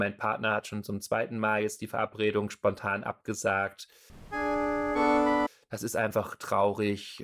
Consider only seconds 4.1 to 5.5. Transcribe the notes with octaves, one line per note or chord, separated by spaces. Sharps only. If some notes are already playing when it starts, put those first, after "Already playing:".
D4 G#4 G#5
B3 D4 A4 C#6
B5